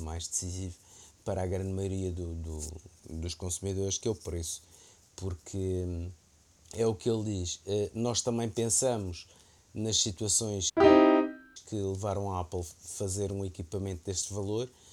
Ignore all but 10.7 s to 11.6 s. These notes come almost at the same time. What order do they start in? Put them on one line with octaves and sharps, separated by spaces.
E4 G4 D#4 C4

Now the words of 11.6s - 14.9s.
que levaram a Apple a fazer um equipamento deste valor,